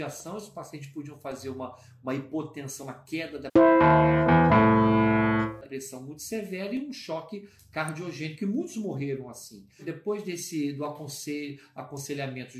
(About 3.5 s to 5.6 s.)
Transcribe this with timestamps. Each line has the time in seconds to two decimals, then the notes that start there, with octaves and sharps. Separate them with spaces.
3.55 E4 C5
3.80 D#2
4.26 E2 B3
4.50 C2 A2